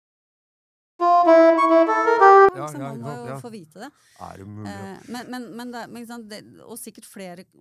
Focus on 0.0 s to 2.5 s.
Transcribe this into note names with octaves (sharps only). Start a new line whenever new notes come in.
F4
E4
C#6
E4
A4
A#4
G4